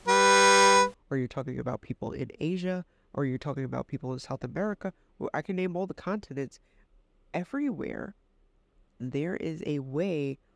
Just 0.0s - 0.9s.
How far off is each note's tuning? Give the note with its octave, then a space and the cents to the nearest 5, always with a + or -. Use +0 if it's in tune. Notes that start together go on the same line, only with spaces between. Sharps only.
G3 +0 B4 +0